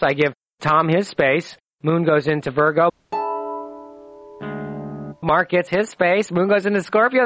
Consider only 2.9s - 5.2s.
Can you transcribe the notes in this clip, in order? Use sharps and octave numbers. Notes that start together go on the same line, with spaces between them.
D4 E4 G#4 A5 B5
D2 G#3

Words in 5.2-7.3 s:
Mark gets his space. Moon goes into Scorpio.